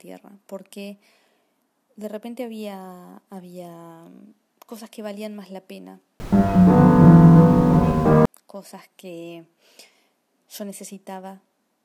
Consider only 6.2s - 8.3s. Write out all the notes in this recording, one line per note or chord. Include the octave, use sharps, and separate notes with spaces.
G2 G3
F#3
D3 F#3 B3
F3
G2 E3
D3 F#3 B3
D#2
D#3 G3 A#3 D#4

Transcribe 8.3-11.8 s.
cosas que yo necesitaba